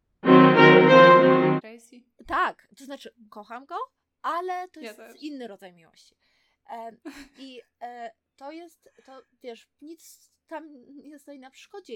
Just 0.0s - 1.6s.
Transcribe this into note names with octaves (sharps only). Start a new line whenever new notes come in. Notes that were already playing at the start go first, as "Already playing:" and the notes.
D#3 F#3 C4
D#3 F#3 C4 A#4
F3 C4 C5
D#3 F#3 C4